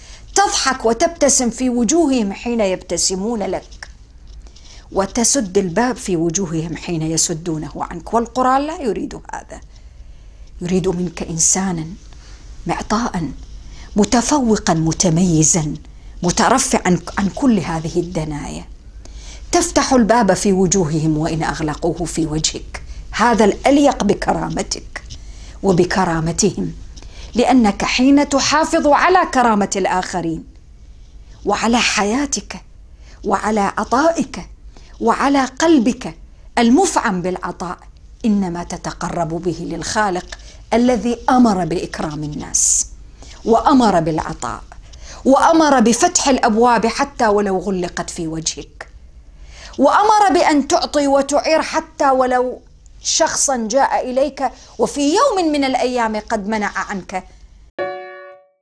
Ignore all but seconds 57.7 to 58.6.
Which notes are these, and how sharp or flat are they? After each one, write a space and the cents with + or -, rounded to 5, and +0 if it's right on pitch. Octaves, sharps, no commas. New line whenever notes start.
F#4 -15 C#5 +45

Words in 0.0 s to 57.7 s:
تضحك وتبتسم في وجوههم حين يبتسمون لك. وتسد الباب في وجوههم حين يسدونه عنك. والقرآن لا يريد هذا. يريد منك انسانا معطاء متفوقا متميزا مترفعا عن كل هذه الدنايا. تفتح الباب في وجوههم وإن أغلقوه في وجهك. هذا الأليق بكرامتك وبكرامتهم لأنك حين تحافظ على كرامة الآخرين وعلى حياتك وعلى عطائك وعلى قلبك المفعم بالعطاء إنما تتقرب به للخالق الذي أمر بإكرام الناس. وأمر بالعطاء وأمر بفتح الأبواب حتى ولو غلقت في وجهك وأمر بأن تعطي وتعير حتى ولو شخصا جاء إليك وفي يوم من الأيام قد منع عنك